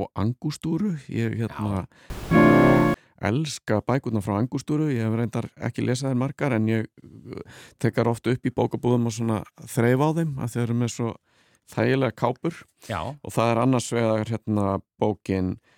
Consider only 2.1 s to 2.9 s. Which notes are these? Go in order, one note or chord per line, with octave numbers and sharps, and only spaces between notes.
C3 E3 A3 D4 F4 C#5